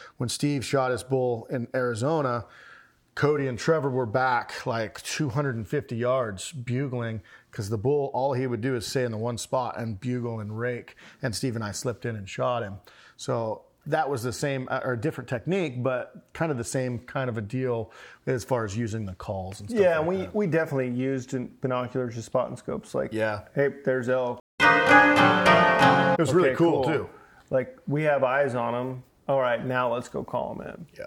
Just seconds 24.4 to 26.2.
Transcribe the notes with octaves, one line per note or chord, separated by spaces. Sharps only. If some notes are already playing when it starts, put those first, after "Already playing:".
A#3 D#4 B4 C5
C4 D4 G#4
F#3 G3 C4 A4
F3 A3 F4 A#4
C#3 F#3 C4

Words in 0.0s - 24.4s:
when Steve shot his bull in Arizona, Kody and Trevor were back like 250 yards bugling because the bull, all he would do is stay in the one spot and bugle and rake. And Steve and I slipped in and shot him. So that was the same uh, or a different technique, but kind of the same kind of a deal as far as using the calls and stuff. Yeah, like we, that. we definitely used binoculars and spot and scopes. Like, Yeah. hey, there's elk.